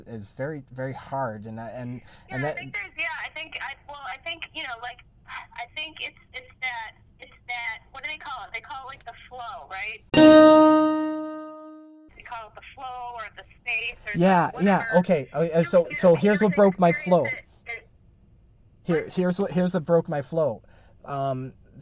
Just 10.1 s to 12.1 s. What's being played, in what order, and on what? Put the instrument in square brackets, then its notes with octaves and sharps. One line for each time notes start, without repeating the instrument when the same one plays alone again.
[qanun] D#4 A#5